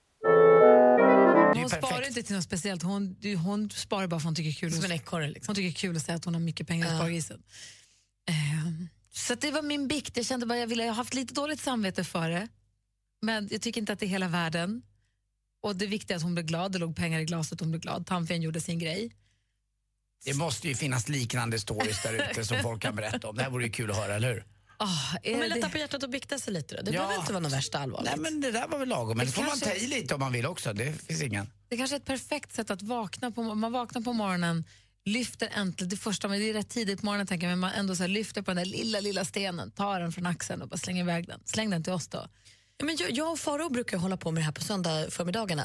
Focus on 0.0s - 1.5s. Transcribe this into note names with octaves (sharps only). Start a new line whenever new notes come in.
F2 C#3 E3 A4
B2 G#3 B3
C3 D#3 G3 C4 A#4
B4
G4
F4
D3 F3 G#3 C4 E4